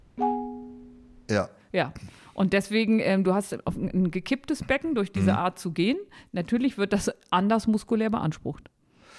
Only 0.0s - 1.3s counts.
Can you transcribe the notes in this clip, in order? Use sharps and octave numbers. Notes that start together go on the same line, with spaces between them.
B3 G#4 F#5 G#5